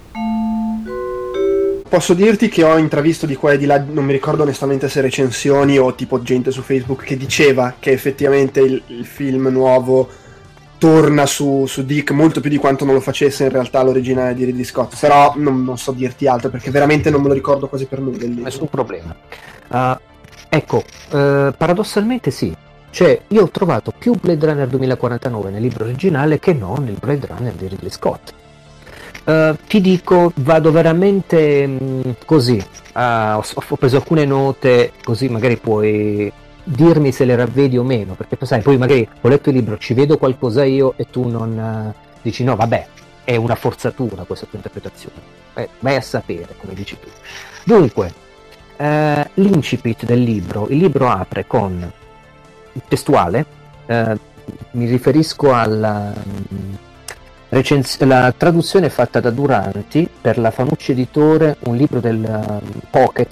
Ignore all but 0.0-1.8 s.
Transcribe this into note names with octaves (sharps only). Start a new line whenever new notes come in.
A3 F5
F#4 B4 C6
E4 G4 C#5